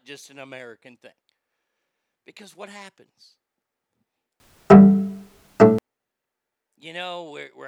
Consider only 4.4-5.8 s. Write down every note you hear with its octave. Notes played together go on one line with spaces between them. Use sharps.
A1 G2 D3 G3 E4
A2 A3 D4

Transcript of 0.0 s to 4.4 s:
just an American thing. Because what happens?